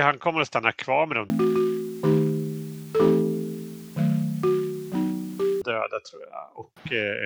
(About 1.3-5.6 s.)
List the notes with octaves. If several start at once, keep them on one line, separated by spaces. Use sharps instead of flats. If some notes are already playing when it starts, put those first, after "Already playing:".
Already playing: E3 A3 C4 D#4
F#4
F#4
D#3 A3 D#4 G4
A4
E3 A3 C4 D#4 G4
D#3 F#3 A3
F#4
F#3 B3 D#4
G4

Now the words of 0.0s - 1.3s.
han kommer att stanna kvar med de